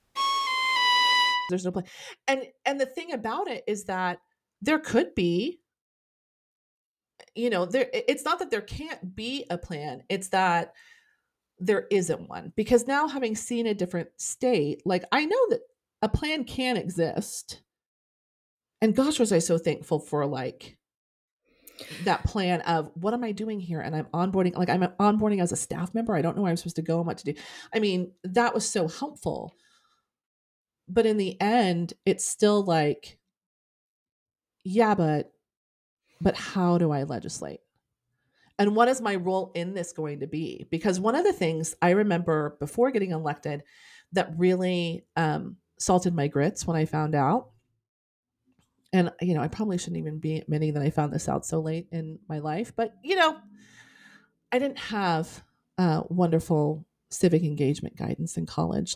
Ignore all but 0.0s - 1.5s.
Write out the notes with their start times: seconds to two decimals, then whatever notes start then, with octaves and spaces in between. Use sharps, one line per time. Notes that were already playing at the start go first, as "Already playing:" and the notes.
0.17 C#6
0.46 C6
0.76 B5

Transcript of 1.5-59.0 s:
there's no plan. And and the thing about it is that there could be, you know, there. It's not that there can't be a plan. It's that there isn't one because now having seen a different state, like I know that a plan can exist. And gosh, was I so thankful for like that plan of what am I doing here? And I'm onboarding, like I'm onboarding as a staff member. I don't know where I'm supposed to go and what to do. I mean, that was so helpful. But in the end, it's still like, yeah, but but how do I legislate? And what is my role in this going to be? Because one of the things I remember before getting elected that really um, salted my grits when I found out and you know i probably shouldn't even be admitting that i found this out so late in my life but you know i didn't have uh, wonderful civic engagement guidance in college